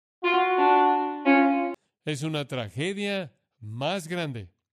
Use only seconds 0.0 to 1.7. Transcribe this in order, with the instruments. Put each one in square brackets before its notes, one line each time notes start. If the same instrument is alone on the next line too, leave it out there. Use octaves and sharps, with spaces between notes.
[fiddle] F4 [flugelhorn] F#4
[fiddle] D4
[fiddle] C#4 [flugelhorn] F4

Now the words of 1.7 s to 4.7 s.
es una tragedia más grande